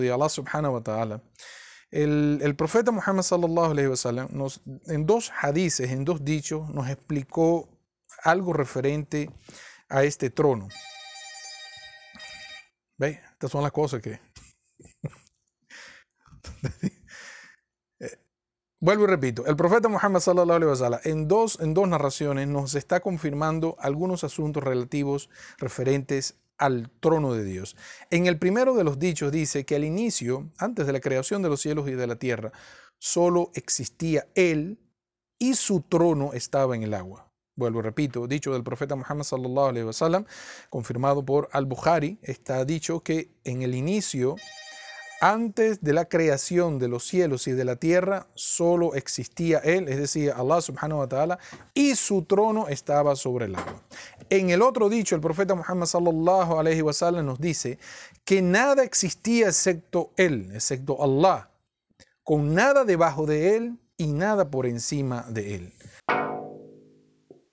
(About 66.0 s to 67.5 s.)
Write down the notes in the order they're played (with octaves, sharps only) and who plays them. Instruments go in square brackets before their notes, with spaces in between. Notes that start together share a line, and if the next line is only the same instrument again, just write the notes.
[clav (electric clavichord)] G#1 B2 D3 A#3 D#5 F#5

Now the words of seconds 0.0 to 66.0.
de Allah subhanahu wa ta'ala, el, profeta Muhammad sallallahu alayhi wa sallam en dos hadices, en dos dichos, nos explicó algo referente a este trono. ¿Ve? Estas son las cosas que... Vuelvo y repito, el profeta Muhammad sallallahu alaihi wasallam en dos, en dos narraciones nos está confirmando algunos asuntos relativos referentes al trono de Dios. En el primero de los dichos dice que al inicio, antes de la creación de los cielos y de la tierra, solo existía Él y su trono estaba en el agua. Vuelvo repito, dicho del profeta Muhammad sallallahu alaihi wasallam, confirmado por Al-Bukhari, está dicho que en el inicio antes de la creación de los cielos y de la tierra, solo existía Él, es decir, Allah subhanahu wa ta'ala, y su trono estaba sobre el agua. En el otro dicho, el profeta Muhammad sallallahu alayhi wa sallam nos dice que nada existía excepto Él, excepto Allah, con nada debajo de Él y nada por encima de Él.